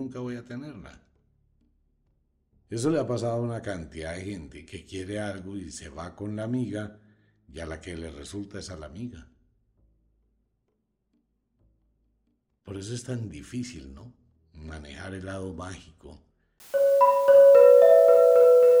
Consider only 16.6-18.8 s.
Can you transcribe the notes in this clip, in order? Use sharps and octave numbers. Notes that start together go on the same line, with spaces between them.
C#5
B5
C#5
B4
E5
B4
B4
B4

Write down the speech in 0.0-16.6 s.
nunca voy a tenerla. Eso le ha pasado a una cantidad de gente que quiere algo y se va con la amiga y a la que le resulta es a la amiga. Por eso es tan difícil, ¿no? Manejar el lado mágico